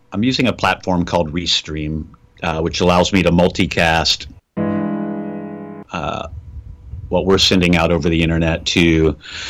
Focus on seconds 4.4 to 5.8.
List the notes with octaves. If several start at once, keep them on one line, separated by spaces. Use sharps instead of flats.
G2 E3 G#3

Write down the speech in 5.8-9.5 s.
uh, what we're sending out over the internet to